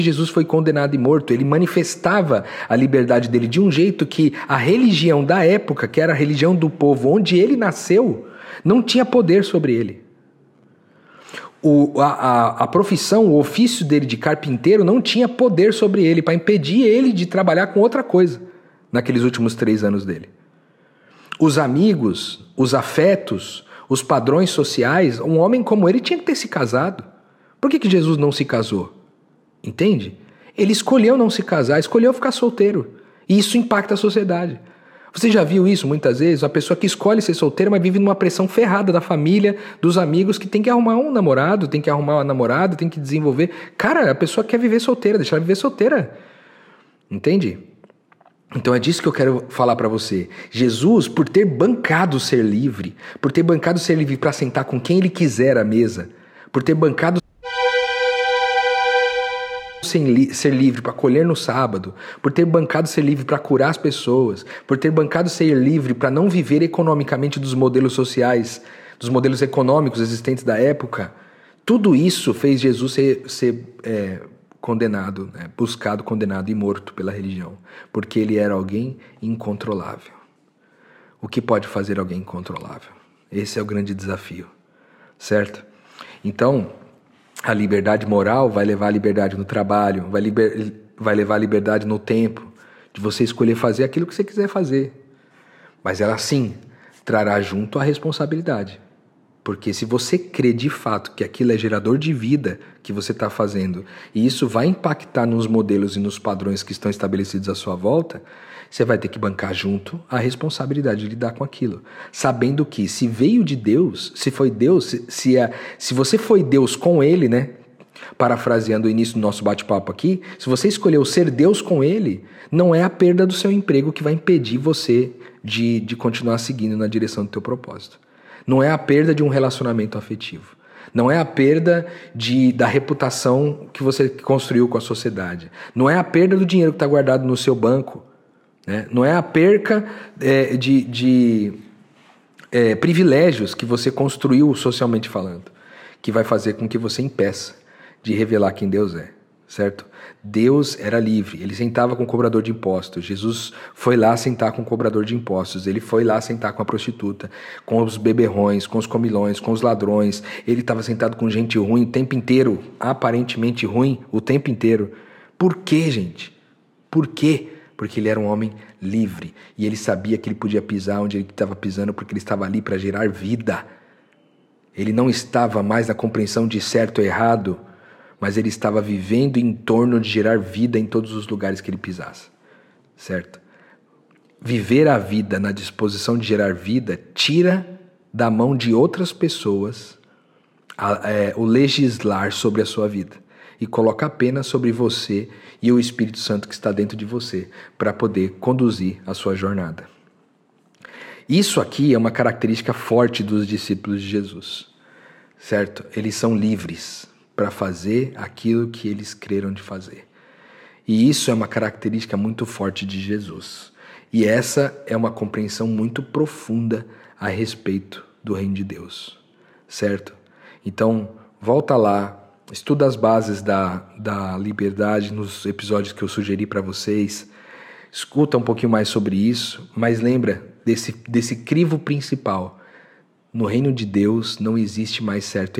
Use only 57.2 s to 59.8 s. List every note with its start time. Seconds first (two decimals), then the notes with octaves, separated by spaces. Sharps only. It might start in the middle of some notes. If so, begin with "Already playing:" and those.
57.42 B4 G5